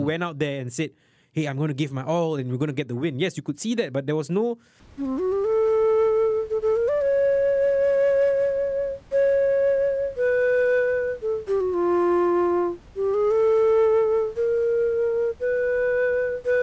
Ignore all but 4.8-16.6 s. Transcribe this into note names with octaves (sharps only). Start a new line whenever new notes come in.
C#4
C4
F#4
G4
A4
A4
A4
A#4
D5
C#5
C#5
B4
A4
G4
F#4
F4
G4
G#4
A4
A#4
B4
B4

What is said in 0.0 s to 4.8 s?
went out there and said, Hey, I'm going to give my all and we're going to get the win. Yes, you could see that, but there was no